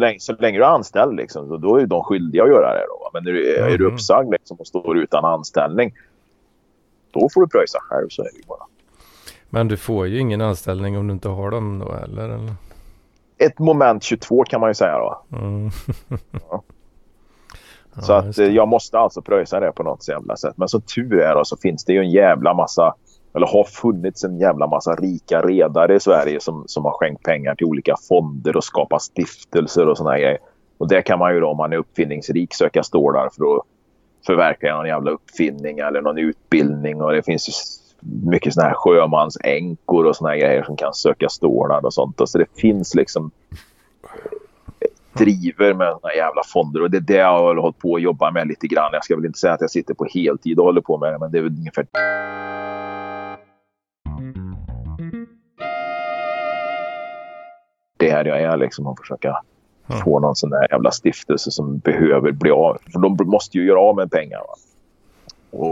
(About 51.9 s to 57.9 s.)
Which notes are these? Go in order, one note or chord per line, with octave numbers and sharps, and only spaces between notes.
G2 G#4 D#5 G5 F6 G6 B6
D2
C3
F#2
E1
A#1
D#2
E3
A#3
D#5 F5